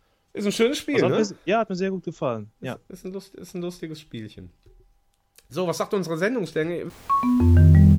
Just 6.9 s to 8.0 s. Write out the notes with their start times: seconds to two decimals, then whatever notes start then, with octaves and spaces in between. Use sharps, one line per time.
7.10 C#6
7.23 B3
7.40 F2
7.57 D#3
7.75 G3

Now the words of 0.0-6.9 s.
Ist ein schönes Spiel, Also ne? mir, ja, hat mir sehr gut gefallen. Ja. Ist ein, Lust, ist ein lustiges Spielchen. So, was sagt unsere Sendungslänge?